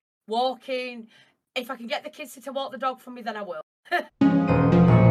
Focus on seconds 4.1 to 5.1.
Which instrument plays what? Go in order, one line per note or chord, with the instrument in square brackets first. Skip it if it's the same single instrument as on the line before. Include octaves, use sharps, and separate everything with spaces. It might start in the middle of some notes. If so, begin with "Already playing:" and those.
[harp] F3 G#3 [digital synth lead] C#4
[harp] E1 C5 D#7
[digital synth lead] F3
[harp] A#1 F#3 C#6